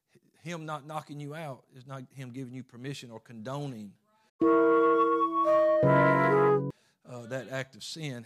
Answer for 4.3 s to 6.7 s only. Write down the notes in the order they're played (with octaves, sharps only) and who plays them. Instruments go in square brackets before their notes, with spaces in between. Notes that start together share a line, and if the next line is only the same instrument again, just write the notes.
[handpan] E4 [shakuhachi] A#4 [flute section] C#6
[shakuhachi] D#5
[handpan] C#3 F#3 B4 [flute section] E4 F4 A#4
[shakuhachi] G#4